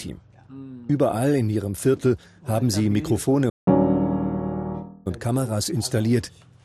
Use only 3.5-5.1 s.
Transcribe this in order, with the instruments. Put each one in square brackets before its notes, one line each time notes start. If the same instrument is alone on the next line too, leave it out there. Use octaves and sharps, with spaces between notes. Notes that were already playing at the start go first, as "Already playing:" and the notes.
[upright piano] D#1 F#3 C#4 D4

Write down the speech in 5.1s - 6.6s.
und Kameras installiert,